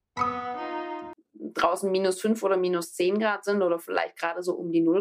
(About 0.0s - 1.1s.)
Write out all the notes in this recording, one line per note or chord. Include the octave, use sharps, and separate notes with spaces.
B3 B5 C#6 D#6
D#4 F4